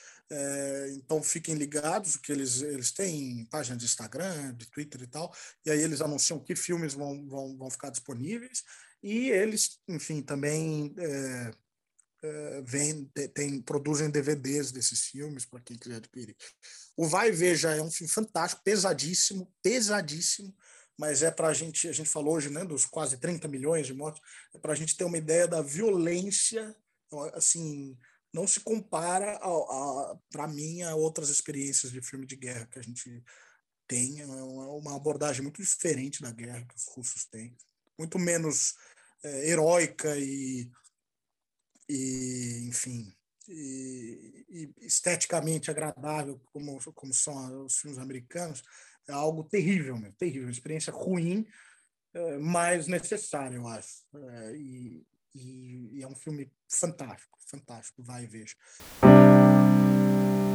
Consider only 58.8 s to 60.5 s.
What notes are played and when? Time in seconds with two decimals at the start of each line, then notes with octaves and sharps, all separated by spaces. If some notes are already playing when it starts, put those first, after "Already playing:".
59.03 C3 G3 D4